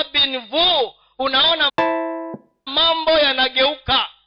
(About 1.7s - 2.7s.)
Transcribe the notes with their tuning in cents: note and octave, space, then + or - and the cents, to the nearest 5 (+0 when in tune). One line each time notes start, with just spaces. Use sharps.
E4 +0 C5 +0 A5 +0